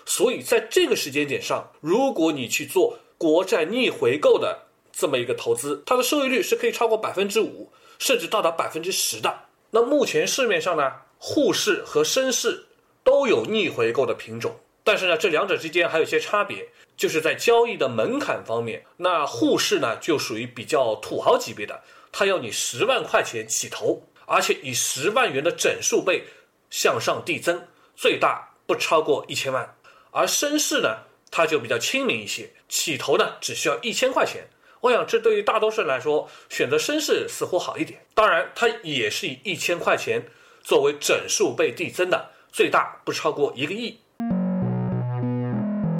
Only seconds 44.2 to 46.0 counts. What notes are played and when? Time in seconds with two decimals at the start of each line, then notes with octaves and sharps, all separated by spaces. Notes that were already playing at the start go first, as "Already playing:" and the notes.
Already playing: A#3
44.30 F#3
44.62 B2
44.92 B2
45.23 B3
45.53 G#3
45.83 E3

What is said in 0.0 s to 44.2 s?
所以在这个时间点上，如果你去做国债逆回购的这么一个投资，它的收益率是可以超过百分之五，甚至到达百分之十的。那目前市面上呢，沪市和深市都有逆回购的品种。但是呢，这两者之间还有一些差别，就是在交易的门槛方面。那沪市呢，就属于比较土豪级别的，它要你十万块钱起投，而且以十万元的整数倍向上递增，最大不超过一千万。而深市呢，它就比较亲民一些，起投呢只需要一千块钱。我想，这对于大多数人来说，选择深市似乎好一点。当然，它也是以一千块钱作为整数倍递增的，最大不超过一个亿。